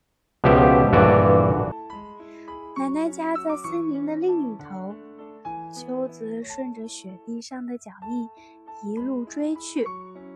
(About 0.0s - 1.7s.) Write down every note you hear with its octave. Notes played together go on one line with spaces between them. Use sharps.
C#2 B2 F3 G4 E5 G5
A#1 G2 D3 E3 F#4 D5